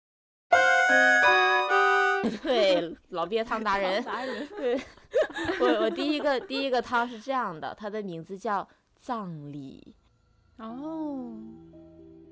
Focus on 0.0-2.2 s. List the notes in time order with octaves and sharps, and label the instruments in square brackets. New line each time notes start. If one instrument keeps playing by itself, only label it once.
[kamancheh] C5 [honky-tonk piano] F5 G6 [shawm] F#5
[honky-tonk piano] C4 [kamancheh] D#5 [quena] G#6
[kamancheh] F#4 D#6 [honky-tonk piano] D5 B5
[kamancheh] G4 [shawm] F#5 [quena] D#6